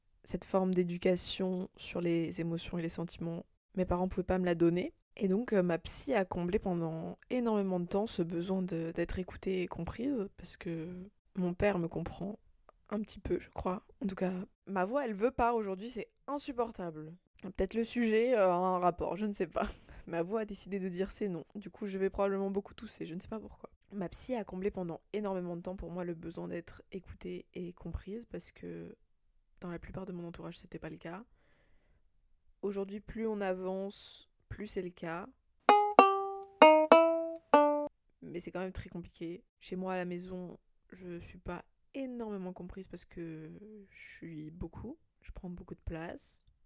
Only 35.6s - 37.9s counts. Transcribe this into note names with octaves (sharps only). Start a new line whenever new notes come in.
G#4
G4
D#4
E4
D4